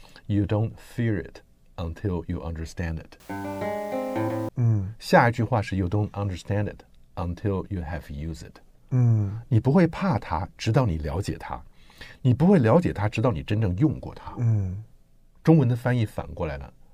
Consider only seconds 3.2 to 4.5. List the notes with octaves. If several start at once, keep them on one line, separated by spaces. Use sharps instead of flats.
G2
D4
G#3
C4
A2
A2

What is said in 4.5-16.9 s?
嗯下一句话是 “You don't understand it until you have used it”。嗯你不会怕它，直到你了解它；你不会了解它，直到你真正用过它。嗯中文的翻译反过来了，